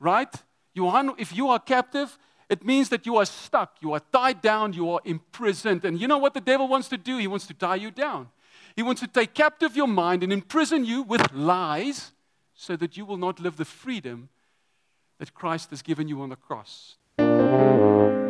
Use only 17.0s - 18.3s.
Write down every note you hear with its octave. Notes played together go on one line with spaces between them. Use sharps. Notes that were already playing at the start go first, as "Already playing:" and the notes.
A#2 D4
C4
C3
G#3
G#2
C4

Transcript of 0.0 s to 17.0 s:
right? You are, if you are captive, it means that you are stuck, you are tied down, you are imprisoned. And you know what the devil wants to do? He wants to tie you down. He wants to take captive your mind and imprison you with lies so that you will not live the freedom that Christ has given you on the cross.